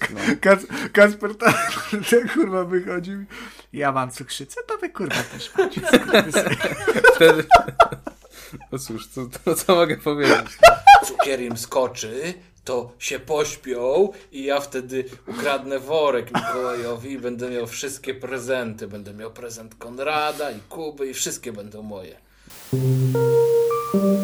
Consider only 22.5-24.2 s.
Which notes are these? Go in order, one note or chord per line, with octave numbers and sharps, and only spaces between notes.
C3
A#4
D6
G3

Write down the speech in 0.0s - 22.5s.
no. Kac, Kacper tak, kurwa wychodził. Ja mam cukrzycę, to wy kurwa też macie. Wtedy... No cóż, to, to co mogę powiedzieć? Cukier im skoczy, to się pośpią i ja wtedy ukradnę worek Mikołajowi i będę miał wszystkie prezenty. Będę miał prezent Konrada i Kuby i wszystkie będą moje.